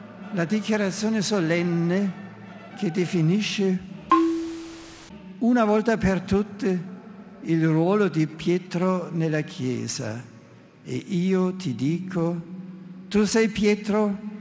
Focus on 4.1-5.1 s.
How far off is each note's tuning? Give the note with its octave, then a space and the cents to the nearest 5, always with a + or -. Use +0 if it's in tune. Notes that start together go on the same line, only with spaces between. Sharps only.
E4 +0 C6 +5